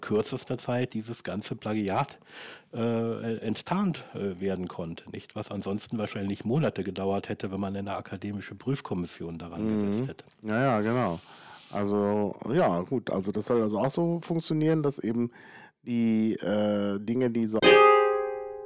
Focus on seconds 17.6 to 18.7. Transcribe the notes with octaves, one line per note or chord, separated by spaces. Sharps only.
G4 G#4 C5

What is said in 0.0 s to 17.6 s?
kürzester Zeit dieses ganze Plagiat äh, enttarnt werden konnte, nicht? Was ansonsten wahrscheinlich Monate gedauert hätte, wenn man eine akademische Prüfkommission daran mhm. gesetzt hätte. Ja, ja, genau. Also ja, gut, also das soll also auch so funktionieren, dass eben die äh, Dinge, die so